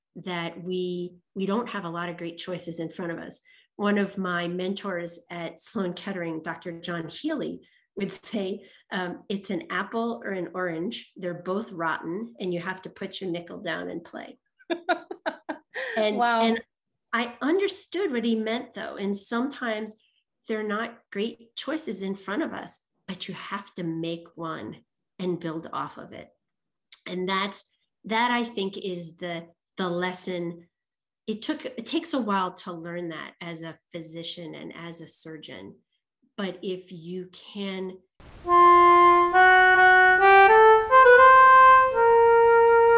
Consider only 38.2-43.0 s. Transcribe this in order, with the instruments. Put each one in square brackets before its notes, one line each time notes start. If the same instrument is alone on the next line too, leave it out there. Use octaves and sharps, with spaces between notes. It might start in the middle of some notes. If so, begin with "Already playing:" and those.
[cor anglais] F4
F#4
F#4
G4
A4
C5
B4
C5
A#4